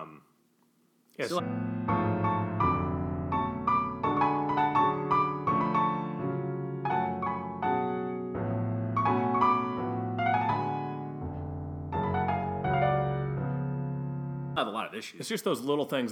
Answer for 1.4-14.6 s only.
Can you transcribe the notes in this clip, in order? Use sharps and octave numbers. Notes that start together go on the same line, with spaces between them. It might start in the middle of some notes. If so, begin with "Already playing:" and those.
Already playing: A2 F3 B3 F4 B4
A1 G#2 F3 A3 F4 A5 C#6
A5 C#6
F1 F2 D3 F#3 B5 D6
B2 F#3 A3 C#4 A5 C#6
B5 D6
D3 G#3 D4 F#4 A4 A5 C#6
C#6
G#5 B5
B5
F#5 A5
D3 F#3 C#4 G#4 A5 C#6
B5 D6
D3 F3 A3 C#4 C#6
B5
A5 C#6
C#3 F#3 C#4 F4
G#5
F#2 F3 A3 C#4 F#4 F#5 A5
C#6
G#5 B5
B2 F#3 C#4 G#4 F#5 A5
A1 A2 F3 B3
C#6
B2 A3 C#4 F#4 G#5 B5
C#6
B5 D6
A2 F3 B3 F#4
F5
F#5
G#5
A5
D3 G#3 B3 F#4 G#5 B5
F1 F2 D3
F#1 F#2 C#3 A5
B5
F#5 A5
F5 G#5
C#2 C#3 F#3 F#5
F5
D5 F#5
C#3 F3 B3 F4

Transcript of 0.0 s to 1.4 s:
Yes. Still